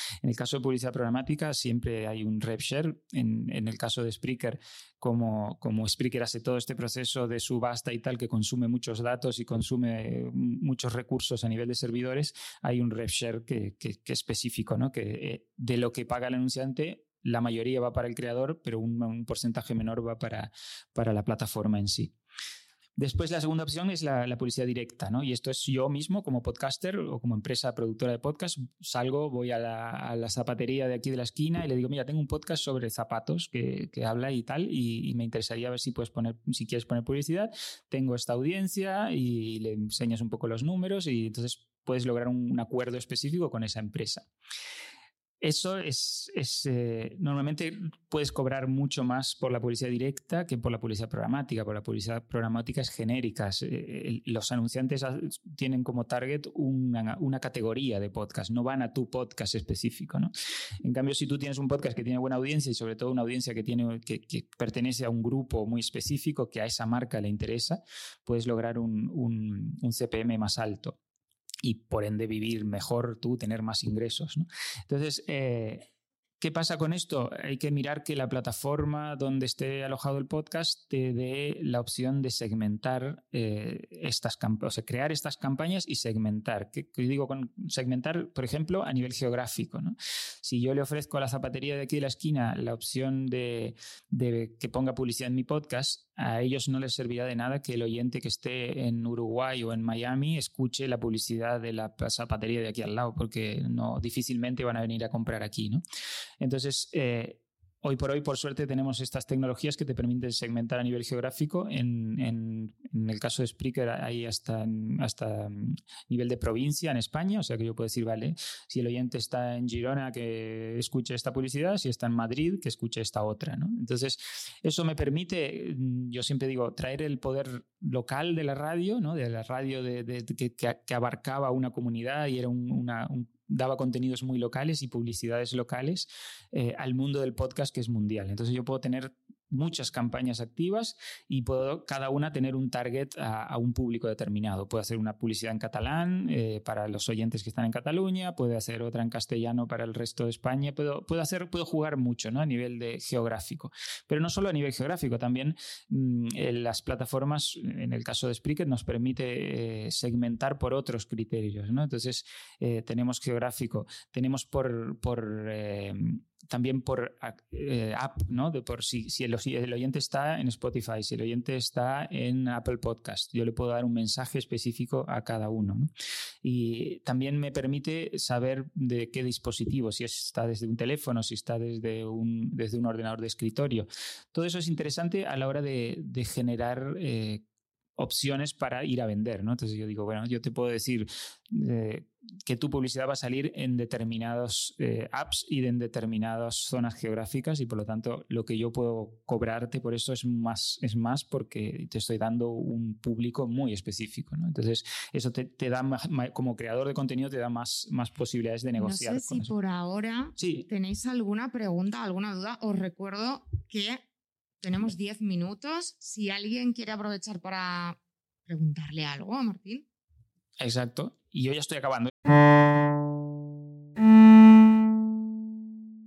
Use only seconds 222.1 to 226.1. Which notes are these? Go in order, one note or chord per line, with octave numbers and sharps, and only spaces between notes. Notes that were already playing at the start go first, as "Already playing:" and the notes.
D3
A3